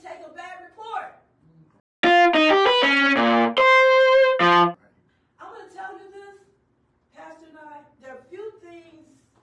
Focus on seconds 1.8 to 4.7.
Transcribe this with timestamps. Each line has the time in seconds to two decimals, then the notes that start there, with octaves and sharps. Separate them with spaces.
2.04 F4
2.35 D#4
2.50 G4
2.67 B4
2.82 C#4
3.17 A#2
3.58 C5
4.41 F3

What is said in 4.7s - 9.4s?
Right. I'm going to tell you this, Pastor and I, there are a few things,